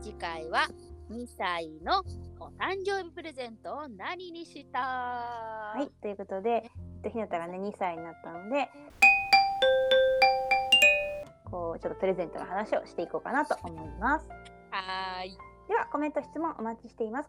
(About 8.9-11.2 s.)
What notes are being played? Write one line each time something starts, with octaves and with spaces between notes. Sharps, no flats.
G5 D#7
G5
C5
C5
G5
G5
F7
D5 D#7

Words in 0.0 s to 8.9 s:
次回は 2歳の お誕生日プレゼントを何にした？はい、ということで、と、ひなたがね2歳になったので